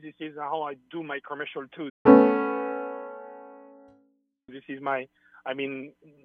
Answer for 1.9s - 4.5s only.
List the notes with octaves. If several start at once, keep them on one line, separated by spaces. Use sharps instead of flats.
A3 B3 C#4